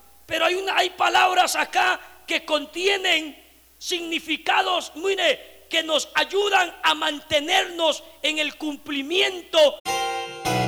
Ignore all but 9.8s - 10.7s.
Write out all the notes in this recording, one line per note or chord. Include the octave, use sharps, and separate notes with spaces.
F4 G4 A#4 C5
B1 E3 F4 G#4 B4 F#5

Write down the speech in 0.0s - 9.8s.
Pero hay, hay palabras acá que contienen significados, mire, que nos ayudan a mantenernos en el cumplimiento